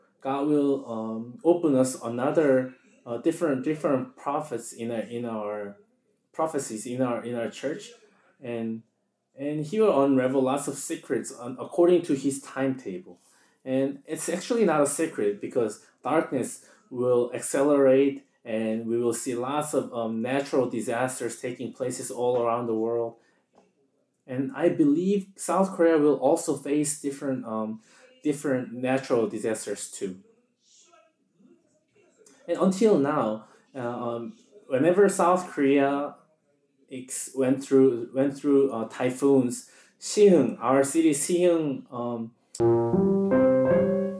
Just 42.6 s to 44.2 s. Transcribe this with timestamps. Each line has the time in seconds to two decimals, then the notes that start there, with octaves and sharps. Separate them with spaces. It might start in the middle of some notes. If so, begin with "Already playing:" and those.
Already playing: A#2
42.93 G3
43.31 C3 C5
43.65 C5
43.70 G3 C#5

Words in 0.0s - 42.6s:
God will um, open us another uh, different different prophets in our in our prophecies in our in our church, and and he will unravel lots of secrets on, according to his timetable, and it's actually not a secret because darkness will accelerate and we will see lots of um, natural disasters taking places all around the world. And i believe south korea will also face different um, different natural disasters too and until now, uh, um, whenever South Korea ex- went through went through uh, typhoons, Siheung, our city Siheung, um,